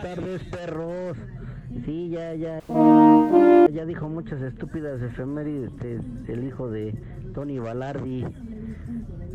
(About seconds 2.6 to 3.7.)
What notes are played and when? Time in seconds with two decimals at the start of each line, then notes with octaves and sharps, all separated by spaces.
2.70 D#3 A#3 D#4
3.28 G3 D4 F4